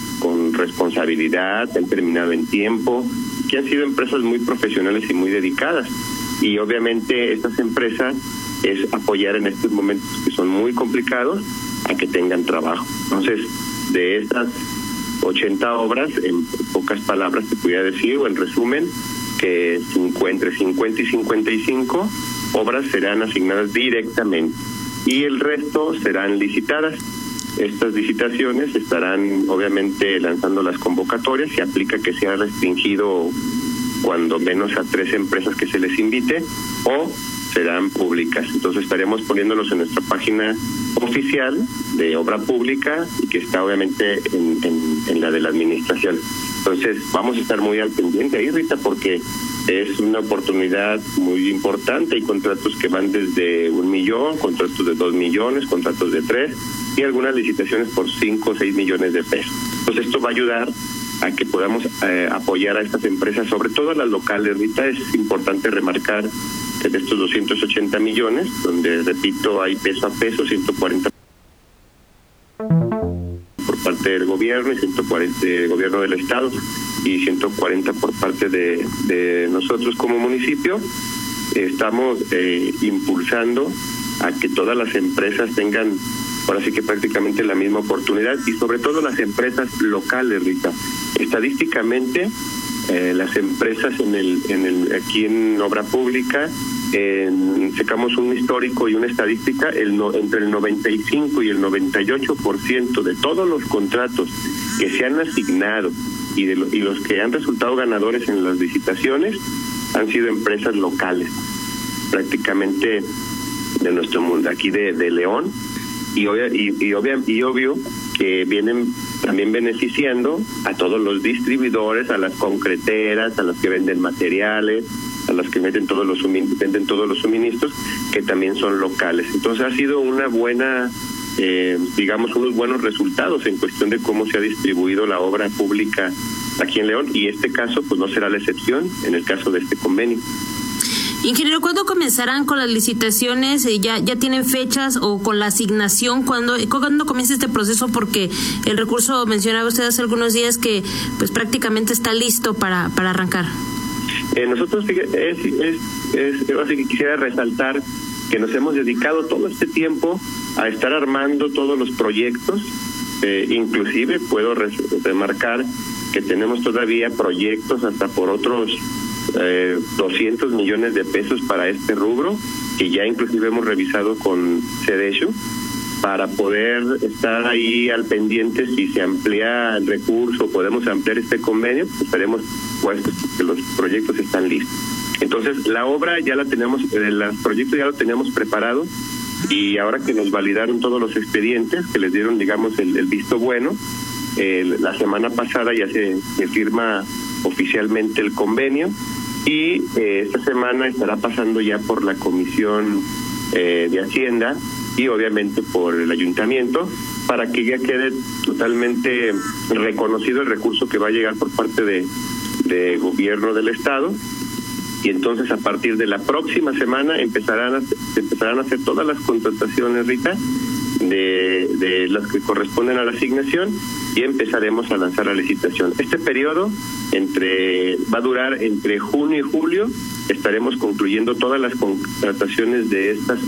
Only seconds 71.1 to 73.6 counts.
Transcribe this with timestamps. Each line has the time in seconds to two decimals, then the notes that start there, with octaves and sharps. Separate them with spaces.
72.60 A3
72.70 E3
72.81 A#2
72.92 A3
73.02 F2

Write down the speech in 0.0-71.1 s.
con responsabilidad, han terminado en tiempo, que han sido empresas muy profesionales y muy dedicadas. y obviamente estas empresas es apoyar en estos momentos que son muy complicados a que tengan trabajo. Entonces, de estas 80 obras, en pocas palabras te podría decir, o en resumen, que entre 50 y 55 obras serán asignadas directamente y el resto serán licitadas. Estas licitaciones estarán obviamente lanzando las convocatorias, se aplica que sea restringido cuando menos a tres empresas que se les invite o serán públicas. Entonces estaremos poniéndolos en nuestra página oficial de obra pública y que está obviamente en, en, la de la administración. Entonces vamos a estar muy al pendiente ahí, Rita, porque es una oportunidad muy importante. Hay contratos que van desde un millón, contratos de dos millones, contratos de tres algunas licitaciones por cinco o seis millones de pesos. Entonces esto va a ayudar a que podamos eh, apoyar a estas empresas, sobre todo a las locales. Ahorita es importante remarcar que de estos 280 millones, donde repito, hay peso a peso, 140